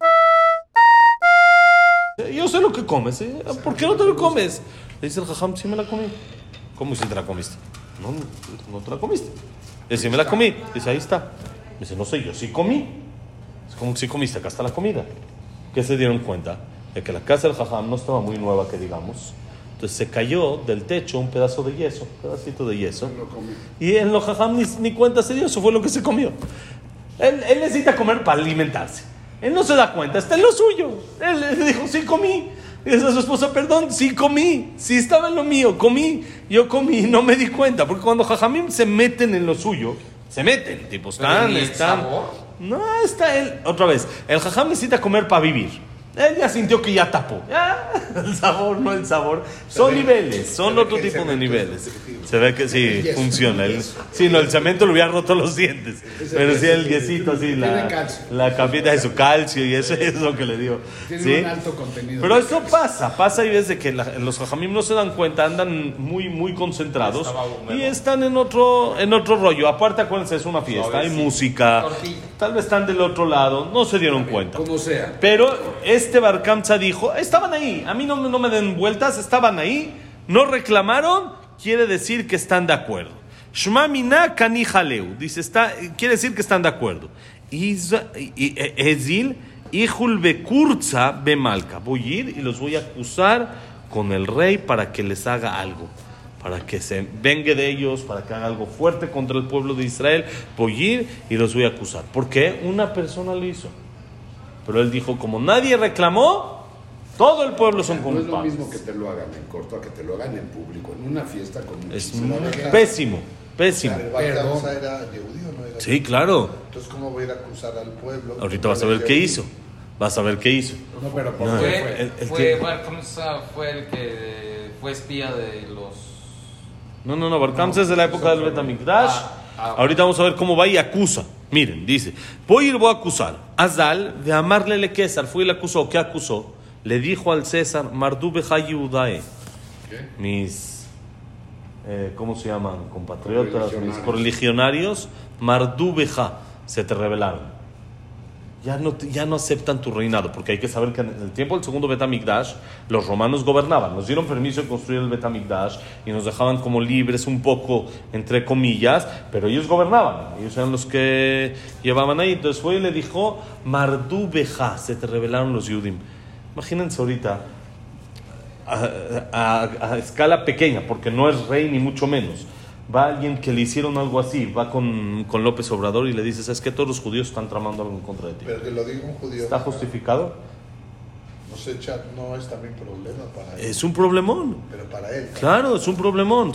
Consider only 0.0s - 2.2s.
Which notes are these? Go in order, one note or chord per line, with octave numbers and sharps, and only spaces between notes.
E5
A#5
F5